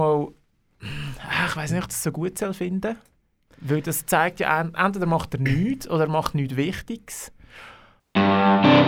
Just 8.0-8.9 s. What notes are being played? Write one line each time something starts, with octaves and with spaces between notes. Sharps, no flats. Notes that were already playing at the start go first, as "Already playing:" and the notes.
G2
C3 D4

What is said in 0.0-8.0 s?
mal, Ah, ich weiß nicht, ob ich das so gut soll finden Weil das zeigt ja, en- entweder macht er nichts oder er macht nichts Wichtiges.